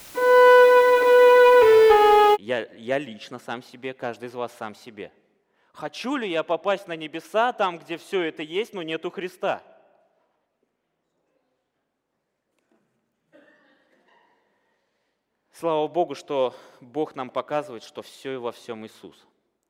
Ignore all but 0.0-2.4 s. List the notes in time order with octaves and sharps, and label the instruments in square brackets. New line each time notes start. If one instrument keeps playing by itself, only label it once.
[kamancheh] B4
B4
A4
G#4